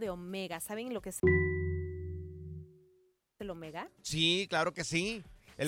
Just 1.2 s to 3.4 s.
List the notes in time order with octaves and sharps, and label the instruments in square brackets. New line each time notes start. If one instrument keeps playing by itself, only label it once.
[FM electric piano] F2 D#3 [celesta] F#4 B6